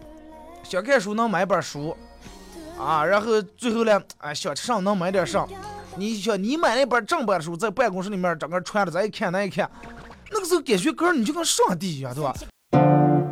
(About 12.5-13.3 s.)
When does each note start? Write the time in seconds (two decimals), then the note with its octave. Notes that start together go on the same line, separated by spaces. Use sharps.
12.73 E2 D3 F3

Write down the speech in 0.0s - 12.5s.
想看书能买本儿书，啊，然后最后呢，哎，想吃上能买点上。你想，你买了一本正版书，在办公室里面整个穿着，咱一看，那一看，那个时候感觉哥你就跟上帝一样，对吧？